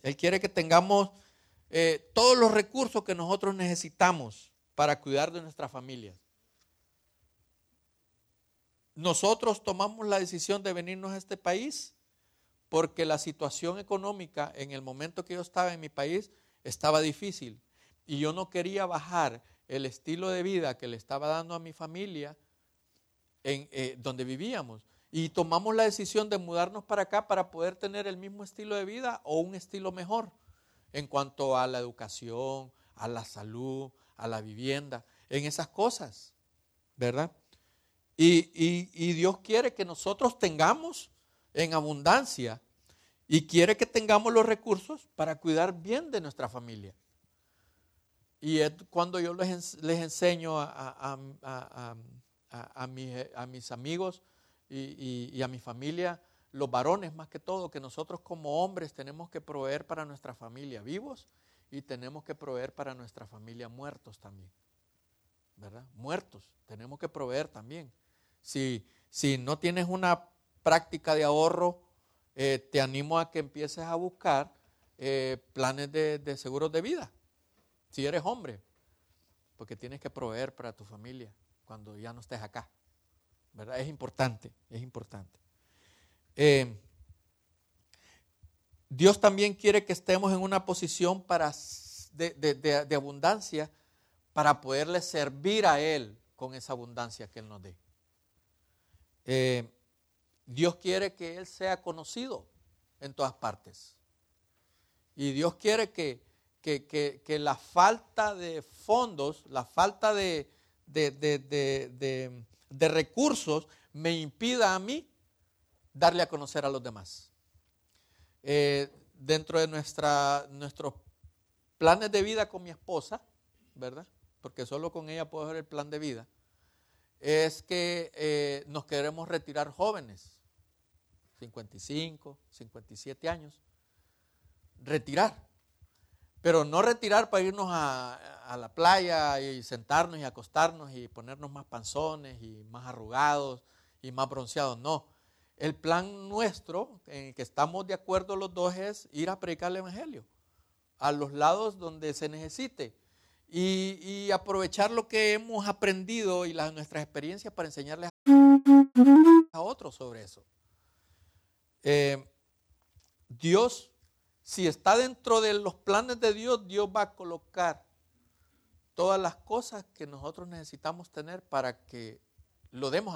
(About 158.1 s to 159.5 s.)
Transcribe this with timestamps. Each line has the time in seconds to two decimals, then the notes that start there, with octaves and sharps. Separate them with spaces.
158.27 C#4
158.66 C#4
158.96 B3
159.05 C#4
159.16 D#4
159.25 E4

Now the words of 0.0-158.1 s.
Él quiere que tengamos eh, todos los recursos que nosotros necesitamos para cuidar de nuestra familia. Nosotros tomamos la decisión de venirnos a este país porque la situación económica en el momento que yo estaba en mi país estaba difícil y yo no quería bajar el estilo de vida que le estaba dando a mi familia en eh, donde vivíamos. Y tomamos la decisión de mudarnos para acá para poder tener el mismo estilo de vida o un estilo mejor en cuanto a la educación, a la salud, a la vivienda, en esas cosas, ¿verdad? Y, Dios quiere que nosotros tengamos en abundancia y quiere que tengamos los recursos para cuidar bien de nuestra familia. Y es cuando yo les, enseño a, mis amigos y, a mi familia, los varones más que todo, que nosotros como hombres tenemos que proveer para nuestra familia vivos y tenemos que proveer para nuestra familia muertos también. ¿Verdad? Muertos, tenemos que proveer también. Si, si no tienes una práctica de ahorro, eh, te animo a que empieces a buscar eh, planes de, de seguros de vida, si eres hombre, porque tienes que proveer para tu familia cuando ya no estés acá. ¿verdad? Es importante, es importante. Eh, Dios también quiere que estemos en una posición para, de, abundancia para poderle servir a Él con esa abundancia que Él nos dé. Eh, Dios quiere que Él sea conocido en todas partes. Y Dios quiere que, que la falta de fondos, la falta de, de recursos me impida a mí darle a conocer a los demás. Eh, dentro de nuestra, nuestros planes de vida con mi esposa, ¿verdad? Porque solo con ella puedo hacer el plan de vida, es que eh, nos queremos retirar jóvenes, 55, 57 años, retirar. Pero no retirar para irnos a, la playa y sentarnos y acostarnos y ponernos más panzones y más arrugados y más bronceados. No. El plan nuestro, en el que estamos de acuerdo los dos, es ir a predicar el Evangelio a los lados donde se necesite y, aprovechar lo que hemos aprendido y las, nuestras experiencias para enseñarles